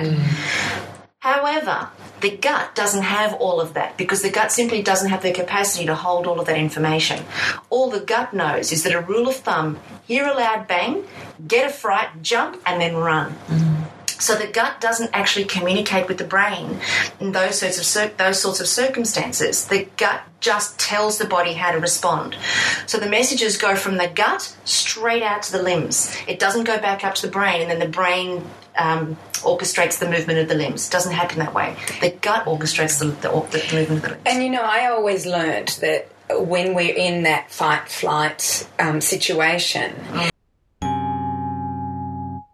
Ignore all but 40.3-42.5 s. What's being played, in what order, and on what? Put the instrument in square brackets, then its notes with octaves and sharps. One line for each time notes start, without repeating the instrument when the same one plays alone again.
[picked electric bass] F#2 C3 [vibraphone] G#5